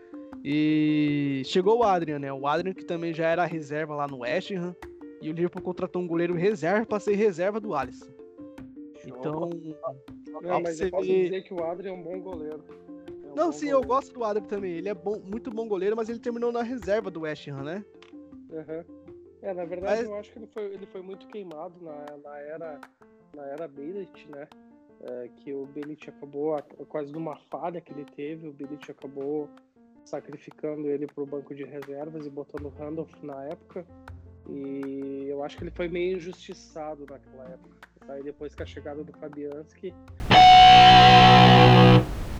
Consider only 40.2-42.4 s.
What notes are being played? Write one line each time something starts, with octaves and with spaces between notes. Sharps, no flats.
B1 F#5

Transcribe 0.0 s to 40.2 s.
E chegou o Adrian, né? O Adrian que também já era reserva lá no West Ham. E o Liverpool contratou um goleiro reserva para ser reserva do Alisson. Então. Não, mas eu posso dizer que o Adrian é um bom goleiro. É um não, bom sim, goleiro. eu gosto do Adrian também. Ele é bom, muito bom goleiro, mas ele terminou na reserva do West Ham, né? Uhum. É, na verdade, mas... eu acho que ele foi, ele foi muito queimado na, na era na era Billet, né? É, que o Billet acabou, quase numa falha que ele teve, o Billet acabou sacrificando ele para o banco de reservas e botando o Randolph na época. E eu acho que ele foi meio injustiçado naquela época. Aí depois com a chegada do Fabianski,